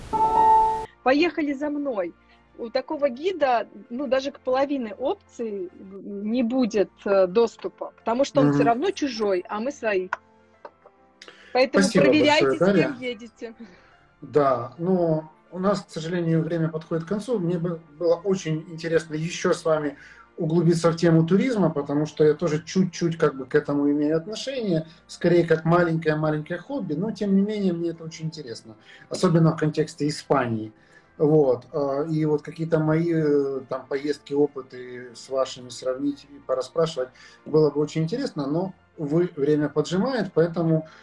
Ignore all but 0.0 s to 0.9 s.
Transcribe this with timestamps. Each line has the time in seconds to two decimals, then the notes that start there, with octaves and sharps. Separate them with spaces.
0.13 A4
0.24 F#5
0.35 A#5